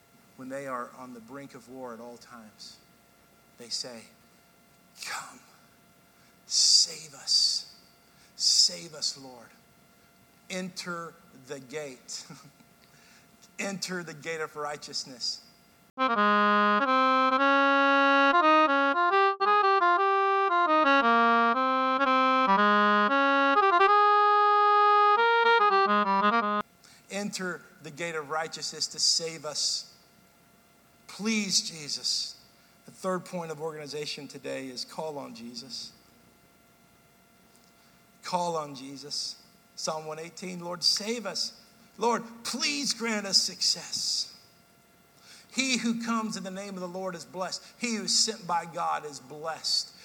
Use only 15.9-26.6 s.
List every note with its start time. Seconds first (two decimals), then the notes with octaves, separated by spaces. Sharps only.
15.99 C4
16.09 A#3
16.16 G#3
16.80 C#4
16.86 C4
17.31 C4
17.38 C#4
18.33 F4
18.42 D#4
18.68 C#4
18.94 F4
19.11 G4
19.41 G4
19.46 G#4
19.63 G4
19.81 F4
19.98 G4
20.50 F4
20.67 D#4
20.85 C#4
21.02 A#3
21.55 C4
21.99 C#4
22.06 C4
22.48 G3
22.58 G#3
23.09 C#4
23.56 G#4
23.62 G4
23.72 F4
23.80 G4
23.88 G#4
25.17 A#4
25.45 A#4
25.60 G#4
25.70 G4
25.87 G#3
26.05 G3
26.22 G#3
26.32 A#3
26.42 G#3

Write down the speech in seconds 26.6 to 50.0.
Enter the gate of righteousness to save us. Please, Jesus. The third point of organization today is call on Jesus. Call on Jesus. Psalm 118 Lord, save us. Lord, please grant us success. He who comes in the name of the Lord is blessed. He who is sent by God is blessed.